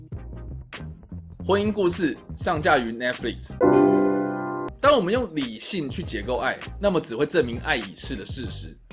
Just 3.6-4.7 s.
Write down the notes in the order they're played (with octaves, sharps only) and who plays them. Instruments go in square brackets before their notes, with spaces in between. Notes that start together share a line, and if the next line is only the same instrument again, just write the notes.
[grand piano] C3 G3 D4 F4 B4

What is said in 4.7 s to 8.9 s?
当我们用理性去解构爱，那么只会证明爱已逝的事实。